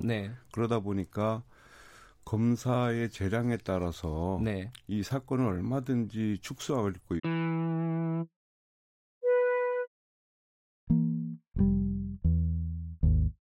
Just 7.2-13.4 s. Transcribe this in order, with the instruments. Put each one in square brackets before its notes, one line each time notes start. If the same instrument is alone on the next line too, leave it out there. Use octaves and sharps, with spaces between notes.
[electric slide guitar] E3
[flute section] B4
[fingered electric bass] E3 A#3
F1 A#2 G3
E2
G#1 D#2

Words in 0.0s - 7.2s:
네, 그러다 보니까 검사의 재량에 따라서 네, 이 사건을 얼마든지 축소할